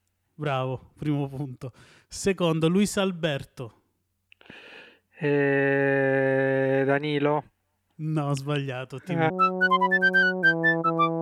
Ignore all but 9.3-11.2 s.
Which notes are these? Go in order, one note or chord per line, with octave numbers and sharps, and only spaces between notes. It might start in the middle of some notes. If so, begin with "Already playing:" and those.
Already playing: F#3
E6
F#6
C6
B5
A6
G6
G6
F#6
E3 G6
A6
E3 E6
D6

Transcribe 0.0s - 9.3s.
Bravo, primo punto. Secondo, Luis Alberto. E... Danilo? No, ho sbagliato, Team okay.